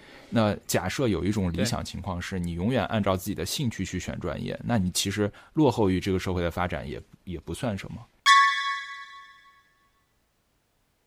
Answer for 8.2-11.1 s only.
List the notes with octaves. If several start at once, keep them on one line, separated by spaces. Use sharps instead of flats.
C#6 G#6 A6 B6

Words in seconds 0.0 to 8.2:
那假设有一种理想情况是你永远按照自己的兴趣去选专业，那你其实落后于这个社会的发展也也不算什么。